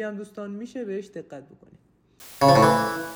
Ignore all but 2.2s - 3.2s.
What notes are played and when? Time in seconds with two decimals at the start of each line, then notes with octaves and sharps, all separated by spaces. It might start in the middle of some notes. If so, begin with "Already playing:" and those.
2.42 C#3
2.49 F3
2.56 A2
2.63 E3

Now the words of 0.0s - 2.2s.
هم دوستان میشه بهش دقت بکنید